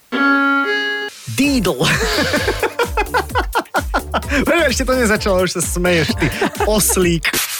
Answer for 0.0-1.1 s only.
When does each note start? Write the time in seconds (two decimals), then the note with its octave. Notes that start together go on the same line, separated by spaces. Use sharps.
0.12 C#4
0.66 G#4